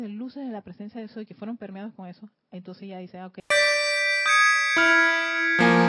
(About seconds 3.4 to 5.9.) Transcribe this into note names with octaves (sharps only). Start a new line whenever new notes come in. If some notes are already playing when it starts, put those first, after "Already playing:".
D5 G6 B6 D7
D#6 G6 G#6 C#7
E4 F6
F3 A#3 G#5